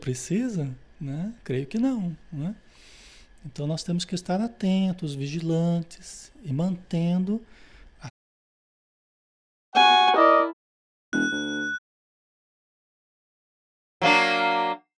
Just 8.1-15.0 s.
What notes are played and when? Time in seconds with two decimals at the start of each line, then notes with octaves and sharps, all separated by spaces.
9.75 F#4 F#5 G#5
10.16 E4 A#4 D5 D#5
11.13 E1 F#6
11.31 D2
14.02 F#3 A#3 D4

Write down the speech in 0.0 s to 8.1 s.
precisa? Né? Creio que não. Né? Então nós temos que estar atentos, vigilantes e mantendo a